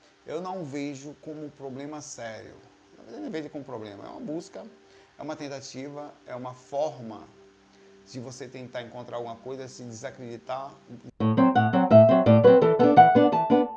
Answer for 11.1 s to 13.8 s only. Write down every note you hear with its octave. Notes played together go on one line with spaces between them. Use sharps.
A2
F#3 C4
A2 F#5
F#3 C4
A2 E5
F#3 C4
A2 D5
F#3 C4 B4
E3 A4
B3 D4 A4
E3 F#5
B3 D4
E3 A5
B3 D4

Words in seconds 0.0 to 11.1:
Eu não vejo como um problema sério. Eu não vejo como problema. É uma busca, é uma tentativa, é uma forma de você tentar encontrar alguma coisa, se desacreditar,